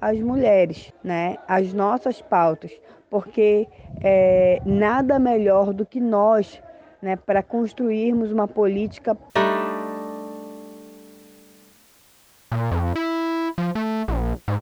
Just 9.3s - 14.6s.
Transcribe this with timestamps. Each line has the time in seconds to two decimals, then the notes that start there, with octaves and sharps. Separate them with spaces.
9.35 G3 A3 D4 D#4
12.52 A#2
12.71 F2
12.96 E4
13.58 F3
13.75 A3
14.08 A#1
14.48 G#2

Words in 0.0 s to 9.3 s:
as mulheres, né, as nossas pautas, porque é, nada melhor do que nós, né, para construirmos uma política